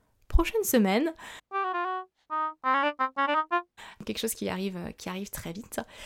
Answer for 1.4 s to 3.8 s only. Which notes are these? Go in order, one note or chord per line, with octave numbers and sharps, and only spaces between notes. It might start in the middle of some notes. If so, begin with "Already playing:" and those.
G4
F#4
F4
F#4
D#4
C4
C#4
D4
C4
C#4
D4
D#4
F4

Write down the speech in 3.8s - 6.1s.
quelque chose qui arrive, euh, qui arrive très vite.